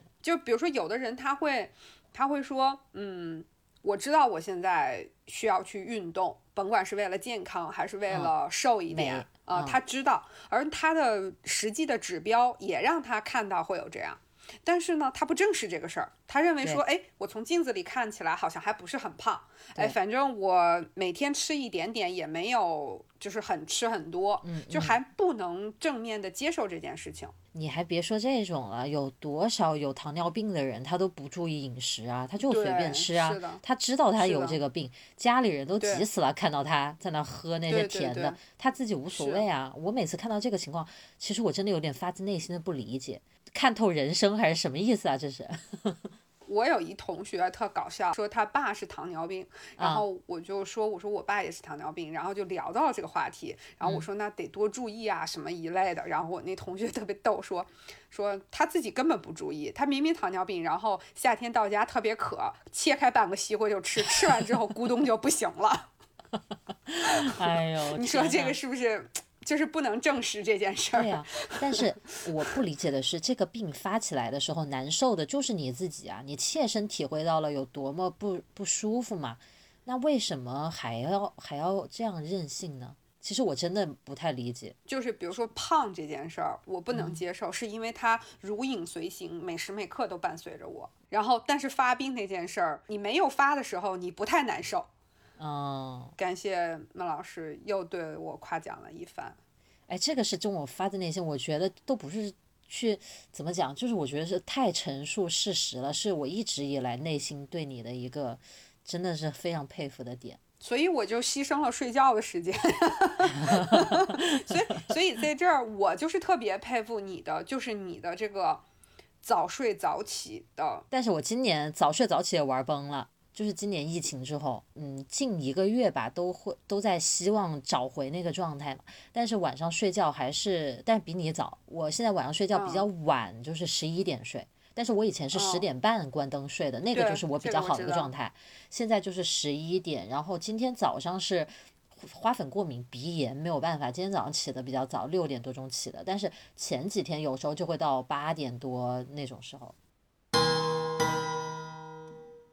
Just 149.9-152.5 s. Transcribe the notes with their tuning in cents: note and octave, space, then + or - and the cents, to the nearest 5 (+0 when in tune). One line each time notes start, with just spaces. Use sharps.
D#3 +45 G#5 -25 C6 +0
D#3 +30 B5 +0